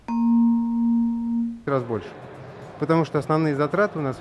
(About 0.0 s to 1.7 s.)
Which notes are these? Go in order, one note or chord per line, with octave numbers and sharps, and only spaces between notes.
A#3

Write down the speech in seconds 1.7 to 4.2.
раз больше. Потому что основные затраты у нас